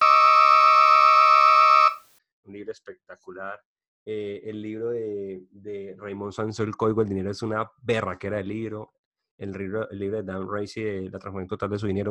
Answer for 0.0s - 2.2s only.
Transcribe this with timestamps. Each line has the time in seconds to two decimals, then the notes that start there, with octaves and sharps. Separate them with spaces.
0.01 D#5 C#6 D6 E6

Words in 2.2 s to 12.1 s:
un libro espectacular. Eh, el libro de, de Raymond Sanso, El Código del Dinero, es una berraquera de libro. El libro, el libro de Dan Racy, de La transformación total de su dinero.